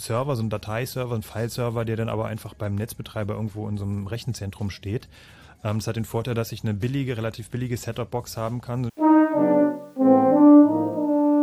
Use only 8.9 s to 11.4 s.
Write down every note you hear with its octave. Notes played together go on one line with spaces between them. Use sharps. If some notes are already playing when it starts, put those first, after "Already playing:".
D#4
C#3 F#3 B3 D4
A2 E3 G#3 B3 C4
D4
A2 F3 A#3 D#4
D4